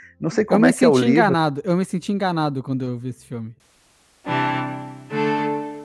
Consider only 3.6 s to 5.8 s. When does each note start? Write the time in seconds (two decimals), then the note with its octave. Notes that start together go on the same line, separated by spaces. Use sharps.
4.25 C3 E3 G3 D4
5.10 D3 A3 D4 A4